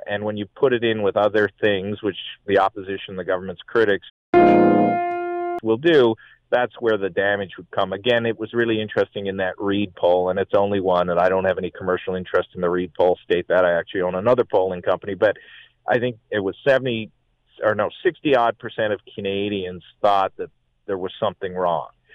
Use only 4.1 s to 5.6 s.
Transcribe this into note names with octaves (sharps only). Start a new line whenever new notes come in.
A#2 F3 G#3 B3 D#4 F4